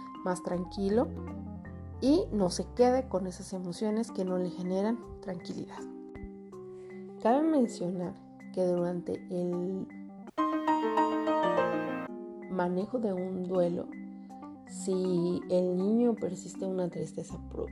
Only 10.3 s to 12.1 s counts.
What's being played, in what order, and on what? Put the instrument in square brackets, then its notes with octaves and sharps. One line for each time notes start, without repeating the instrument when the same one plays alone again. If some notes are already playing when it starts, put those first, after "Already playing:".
[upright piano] D#4 C6
D#4
D#4 A#5
A3
D#4 A#5
D#4
D#4 D#5
F3 D5
A#2 C5
D#4
C4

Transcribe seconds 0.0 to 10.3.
más tranquilo y no se quede con esas emociones que no le generan tranquilidad. Cabe mencionar que durante el